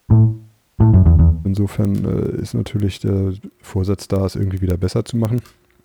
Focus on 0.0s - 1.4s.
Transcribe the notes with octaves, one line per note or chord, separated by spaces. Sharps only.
A2
A2
F#2
E2
E2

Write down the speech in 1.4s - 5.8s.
Insofern äh, ist natürlich der Vorsatz da, es irgendwie wieder besser zu machen.